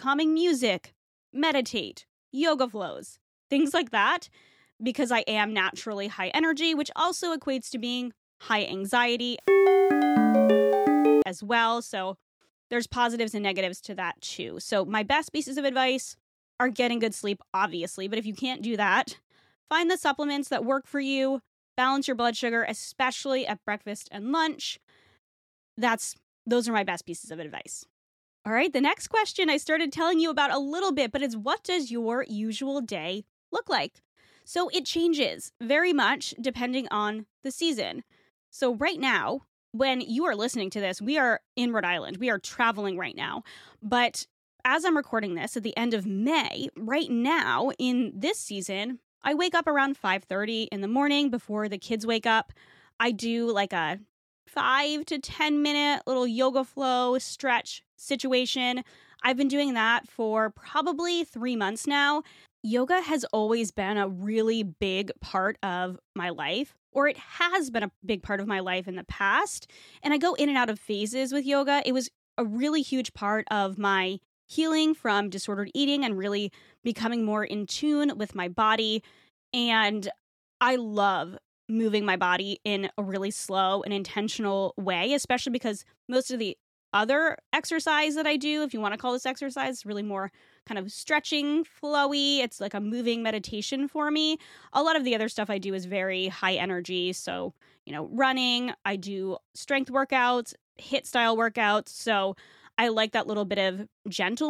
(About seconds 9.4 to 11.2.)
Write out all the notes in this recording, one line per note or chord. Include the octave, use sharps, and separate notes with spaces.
G4
F#5
D4
F#5
A3
C#5
G#4
G5
D4
A4